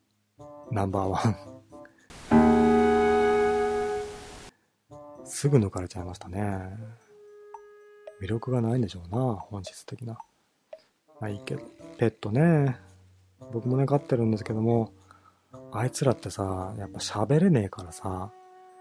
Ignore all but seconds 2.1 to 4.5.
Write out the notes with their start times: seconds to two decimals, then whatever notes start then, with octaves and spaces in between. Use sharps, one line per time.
2.31 D#2 G#4 F#5